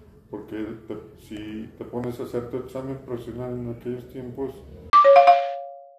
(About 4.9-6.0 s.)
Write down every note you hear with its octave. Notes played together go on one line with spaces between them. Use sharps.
D6
C#5
F5
F5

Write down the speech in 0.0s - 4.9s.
porque si te pones a hacer tu examen profesional en aquellos tiempos,